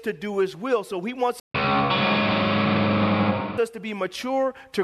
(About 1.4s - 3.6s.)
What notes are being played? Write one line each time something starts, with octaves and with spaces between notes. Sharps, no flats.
C#2
G#2 F#3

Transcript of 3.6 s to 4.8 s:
us to be mature, to